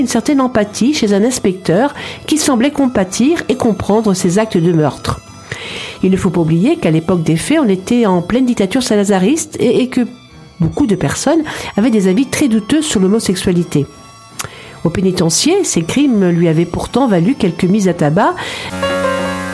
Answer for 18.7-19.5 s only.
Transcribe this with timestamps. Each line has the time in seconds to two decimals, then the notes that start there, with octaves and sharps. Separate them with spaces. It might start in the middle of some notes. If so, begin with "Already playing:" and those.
Already playing: F#2
18.83 C#5
18.90 F#2
19.04 C5
19.19 F#2
19.25 C#5